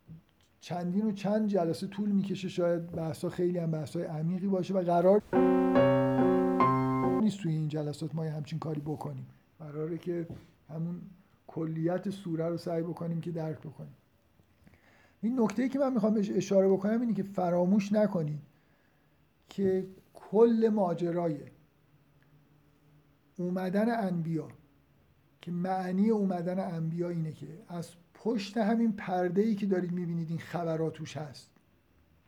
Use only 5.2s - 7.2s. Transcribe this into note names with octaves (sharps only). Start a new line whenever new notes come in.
F#3 C4
C3 C#5
F#3 C4
C3 C6
F#3 C4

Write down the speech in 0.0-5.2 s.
چندین و چند جلسه طول می‌کشه شاید بحثا خیلی هم بحثای عمیقی باشه و قرار